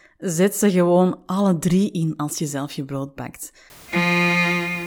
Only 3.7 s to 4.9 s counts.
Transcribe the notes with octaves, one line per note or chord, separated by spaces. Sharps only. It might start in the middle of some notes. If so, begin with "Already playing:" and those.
F3 F4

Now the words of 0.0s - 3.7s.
zet ze gewoon alle drie in als je zelf je brood bakt.